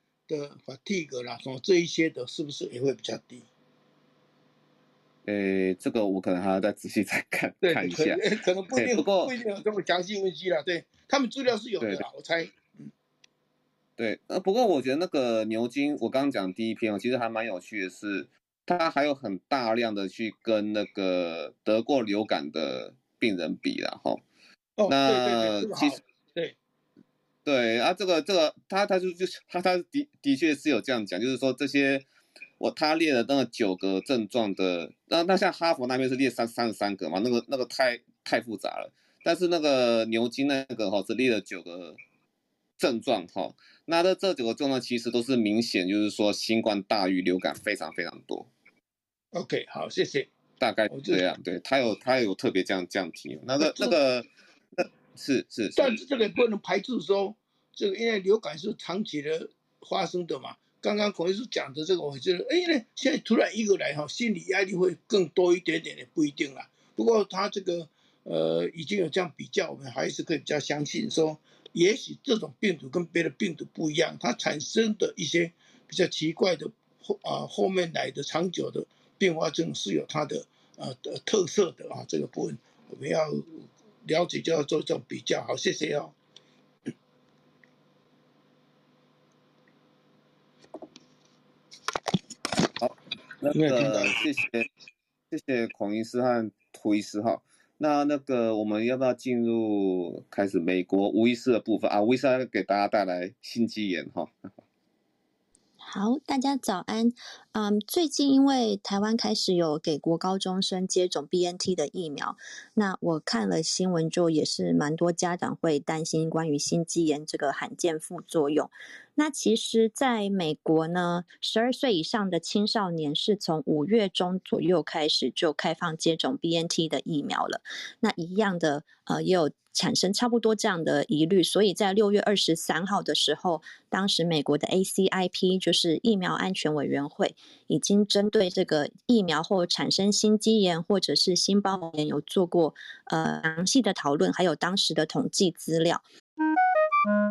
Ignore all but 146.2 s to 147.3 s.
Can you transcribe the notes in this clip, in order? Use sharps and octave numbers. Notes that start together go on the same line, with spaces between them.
D#4
F#5
D#5
D6
G#3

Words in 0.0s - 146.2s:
的 fatigue 这一些的，是不是也会比较低？诶，这个我可能还要再仔细再看看一下，可，可能不一定，不过不一定有这么详细分析了。对他们资料是有的啦，我猜。嗯，对，呃，不过我觉得那个牛津，我刚刚讲第一篇哦，其实还蛮有趣的是，他还有很大量的去跟那个得过流感的病人比了哈。哦，那对对对，其实对对啊，这个这个他他就就他他的的确是有这样讲，就是说这些我他列了那个九个症状的，那那像哈佛那边是列三三十三个嘛，那个那个太太复杂了。但是那个牛津那个哈是列了九个症状哈，那这这九个症状其实都是明显就是说新冠大于流感非常非常多。OK，好，谢谢。大概这样，对他有他有特别这样这样提，那个那个。是是，是，但是这个也不能排除说，这个因为流感是长期的发生的嘛。刚刚孔医师讲的这个，我觉得，哎，呢，现在突然一个来哈，心理压力会更多一点点，也不一定啦。不过他这个呃已经有这样比较，我们还是可以比较相信说，也许这种病毒跟别的病毒不一样，它产生的一些比较奇怪的后啊后面来的长久的并发症是有它的呃的特色的啊，这个部分我们要。了解就要做这种比较，好，谢谢哦。那个谢谢谢谢孔医师和涂医师哈。那那个我们要不要进入开始美国无意识的部分啊？吴医师给大家带来心肌炎哈。好，大家早安。嗯，最近因为台湾开始有给国高中生接种 BNT 的疫苗，那我看了新闻之后，也是蛮多家长会担心关于心肌炎这个罕见副作用。那其实，在美国呢，十二岁以上的青少年是从五月中左右开始就开放接种 BNT 的疫苗了。那一样的，呃，也有。产生差不多这样的疑虑，所以在六月二十三号的时候，当时美国的 ACIP 就是疫苗安全委员会，已经针对这个疫苗后产生心肌炎或者是心包炎有做过呃详细的讨论，还有当时的统计资料。